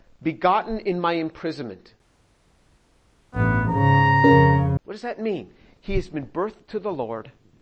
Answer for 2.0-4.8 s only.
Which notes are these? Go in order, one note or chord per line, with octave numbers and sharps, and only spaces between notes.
A1 G2 B3
G#2 C#3 A#5
F2 C#3 C#4 A#4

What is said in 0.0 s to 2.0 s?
begotten in my imprisonment.